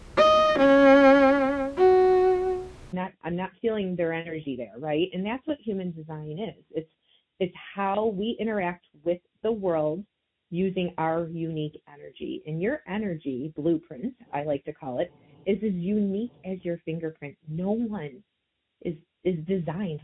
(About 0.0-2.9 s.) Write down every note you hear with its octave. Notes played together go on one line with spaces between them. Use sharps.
D#5
C#4
F#4